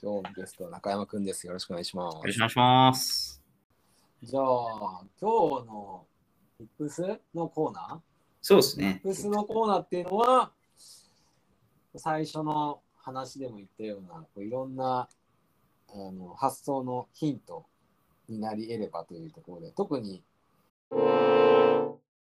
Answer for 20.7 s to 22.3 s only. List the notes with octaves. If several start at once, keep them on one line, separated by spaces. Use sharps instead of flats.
A#2 D3 B3 C4 A4 A#4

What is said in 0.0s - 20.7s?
今日のゲストは中山くんです。よろしくお願いしまよろしくおす。願いします。じゃあ、今日のヒップスのコーナー？そうですねヒッ。プスのコーナーっていうのは、最初の話でも言ったような、こういろんなあの発想のヒントになり得ればというところで、特に、